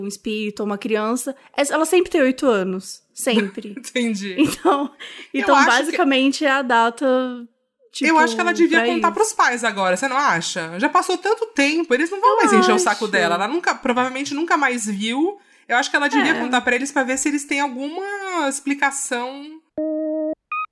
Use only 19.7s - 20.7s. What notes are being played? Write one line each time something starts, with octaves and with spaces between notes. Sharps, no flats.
D#4
D#6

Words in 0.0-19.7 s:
um espírito ou uma criança, é- ela sempre tem oito anos. Sempre. Entendi. Então, então acho que- basicamente é a data. Tipo, eu acho que ela devia pra contar isso. pros pais agora, você não acha? Já passou tanto tempo, eles não vão mais encher o saco acho. dela. Ela nunca, provavelmente nunca mais viu. Eu acho que ela devia É. contar pra eles pra ver se eles têm alguma explicação